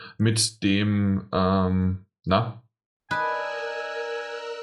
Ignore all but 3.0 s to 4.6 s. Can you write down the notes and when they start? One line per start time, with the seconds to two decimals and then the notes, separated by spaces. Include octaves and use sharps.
3.11 D4 A#4 B4 D#5 G#5 E6 F#6